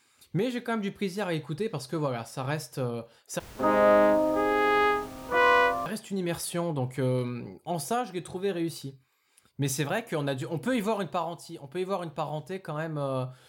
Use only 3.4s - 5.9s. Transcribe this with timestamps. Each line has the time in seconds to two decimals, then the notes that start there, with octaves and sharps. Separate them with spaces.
3.59 C3 G#3 D#4
4.35 G#4
5.32 F4 B4 D5